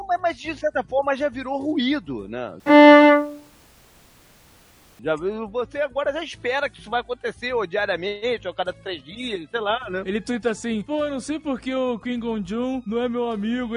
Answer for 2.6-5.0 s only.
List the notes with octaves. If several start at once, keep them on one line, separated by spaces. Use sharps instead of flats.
D4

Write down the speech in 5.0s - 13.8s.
Já, você agora já espera que isso vai acontecer ou diariamente, ou a cada três dias, sei lá, né? Ele twitta assim, pô, eu não sei porque o Kim Jong-un não é meu amigo,